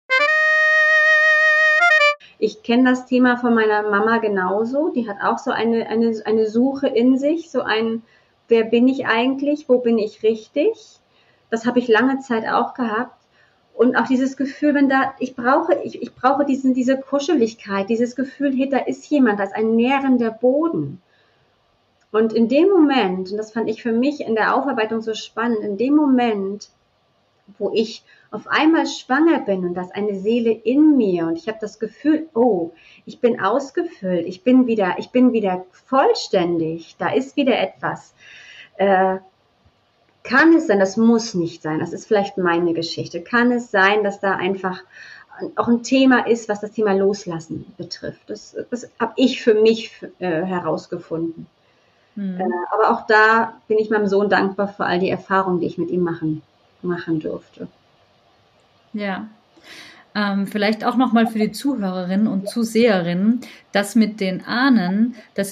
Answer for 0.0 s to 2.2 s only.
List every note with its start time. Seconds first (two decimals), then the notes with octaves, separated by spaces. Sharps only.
0.11 C5
0.20 D5
0.28 D#5
1.80 F5
1.90 D#5
2.00 D5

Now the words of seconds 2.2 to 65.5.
ich kenne das Thema von meiner Mama genauso, die hat auch so eine, eine, eine Suche in sich, so ein, wer bin ich eigentlich, wo bin ich richtig? Das habe ich lange Zeit auch gehabt. Und auch dieses Gefühl, wenn da, ich brauche, ich, ich brauche diesen, diese Kuscheligkeit, dieses Gefühl, hey, da ist jemand, da ist ein nährender Boden. Und in dem Moment, und das fand ich für mich in der Aufarbeitung so spannend, in dem Moment, wo ich auf einmal schwanger bin und das eine Seele in mir und ich habe das Gefühl, oh, ich bin ausgefüllt, ich bin wieder, ich bin wieder vollständig, da ist wieder etwas. Äh, kann es sein, das muss nicht sein, das ist vielleicht meine Geschichte, kann es sein, dass da einfach auch ein Thema ist, was das Thema Loslassen betrifft. Das, das habe ich für mich äh, herausgefunden. Hm. Äh, aber auch da bin ich meinem Sohn dankbar für all die Erfahrungen, die ich mit ihm machen, machen durfte. Ja, ähm, vielleicht auch nochmal für die Zuhörerinnen und Zuseherinnen, das mit den Ahnen, das